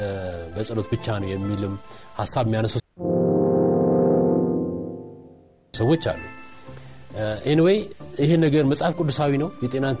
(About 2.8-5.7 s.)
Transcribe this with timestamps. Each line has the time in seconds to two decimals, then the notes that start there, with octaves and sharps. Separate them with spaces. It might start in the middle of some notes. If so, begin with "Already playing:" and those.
3.00 F2 G#2 C3 D#3 F3 B3